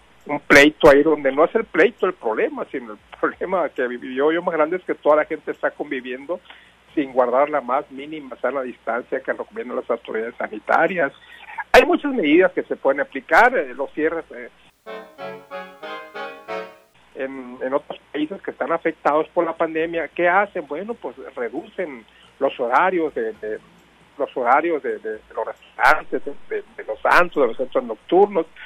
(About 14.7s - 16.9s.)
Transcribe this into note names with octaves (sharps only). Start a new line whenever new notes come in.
F#3 A3 C4 D#4
C#3 F#3 C#4 E4 A4
F#3 C#4 G#4
D#3 G#3 D#4 G#4 C5
D#3 G#3 C#4
A2 F#3 A3 D#4